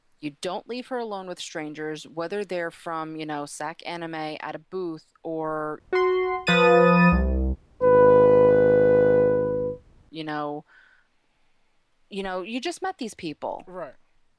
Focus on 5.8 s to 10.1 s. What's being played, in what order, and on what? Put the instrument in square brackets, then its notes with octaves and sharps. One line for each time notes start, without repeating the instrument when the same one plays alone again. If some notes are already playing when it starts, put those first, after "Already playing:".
[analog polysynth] F#4 C6
F3 B4 D#6 A6 D#7
C2
[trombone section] G#1 B4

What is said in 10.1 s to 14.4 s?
you know, you know, you just met these people. Right.